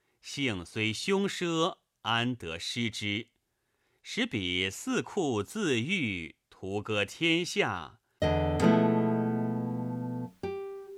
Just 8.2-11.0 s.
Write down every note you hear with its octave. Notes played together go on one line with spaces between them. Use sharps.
E2 D3 D#5
B2 F3 G#3 A3 B3 E4
G4